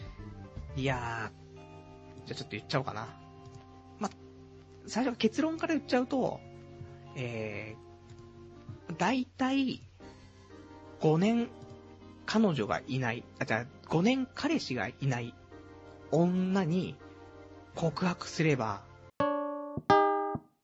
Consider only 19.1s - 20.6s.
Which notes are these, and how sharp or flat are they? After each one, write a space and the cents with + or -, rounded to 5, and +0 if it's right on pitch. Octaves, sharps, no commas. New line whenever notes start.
D4 -15 C#5 +0
D#4 +0 G4 +40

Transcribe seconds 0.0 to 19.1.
いやー、じゃあちょっと言っちゃおうかな。ま、最初は結論から言っちゃうと、えー、だいたい、5年、彼女がいない、あ、じゃあ、5年彼氏がいない 女に告白すれば